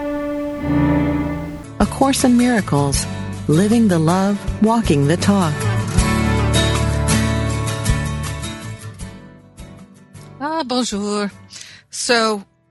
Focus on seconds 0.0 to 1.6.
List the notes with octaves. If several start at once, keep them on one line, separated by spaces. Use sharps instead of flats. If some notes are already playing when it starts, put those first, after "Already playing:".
Already playing: D4
D#2 C#3 E3 D4